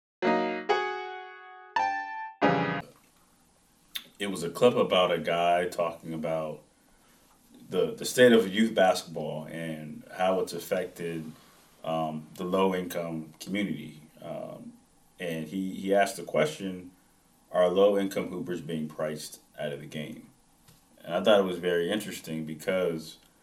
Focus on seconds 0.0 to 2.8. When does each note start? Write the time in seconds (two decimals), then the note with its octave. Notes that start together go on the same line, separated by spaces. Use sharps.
0.22 F#3 A#3 D#4
0.69 F#4 G#4 F#5
1.76 G5 A5
2.42 A#1 F2 C#3 E3 G3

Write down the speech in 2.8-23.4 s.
it was a clip about a guy talking about the the state of youth basketball and how it's affected um, the low income community. Um, and he, he asked the question Are low income hoopers being priced out of the game? And I thought it was very interesting because